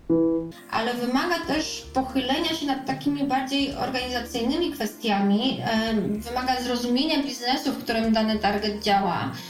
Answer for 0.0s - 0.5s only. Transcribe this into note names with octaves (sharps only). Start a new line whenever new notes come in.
E3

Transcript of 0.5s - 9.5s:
ale wymaga też pochylenia się nad takimi bardziej organizacyjnymi kwestiami, wymaga zrozumienia biznesu, w którym dany target działa,